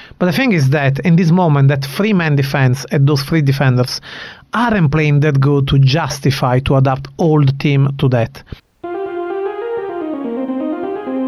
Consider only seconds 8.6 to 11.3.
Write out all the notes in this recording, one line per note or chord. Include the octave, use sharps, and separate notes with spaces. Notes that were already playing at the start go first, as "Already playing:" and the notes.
F4
G4
F4
G4
G#4
A#4
G4
F4
D#4
C#4
A#3
C4
C4
D#4
F4
G4
G#4
C4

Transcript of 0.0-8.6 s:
But the thing is that in this moment, that three man defense and those three defenders aren't playing that good to justify to adapt all the team to that.